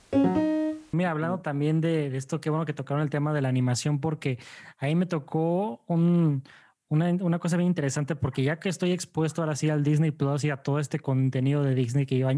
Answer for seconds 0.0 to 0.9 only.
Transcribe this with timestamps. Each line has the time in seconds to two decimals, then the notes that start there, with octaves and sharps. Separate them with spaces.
0.13 C#4
0.24 F#3
0.35 D#4